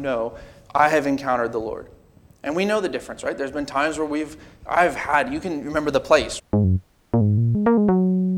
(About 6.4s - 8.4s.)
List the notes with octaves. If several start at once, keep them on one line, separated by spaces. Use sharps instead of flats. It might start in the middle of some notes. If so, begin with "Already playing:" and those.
G#2
F#2
A#2
G#2
A#2
G#3
A#3
G#3
F#3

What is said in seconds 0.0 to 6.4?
know, I have encountered the Lord? And we know the difference, right? There's been times where we've, I've had, you can remember the place,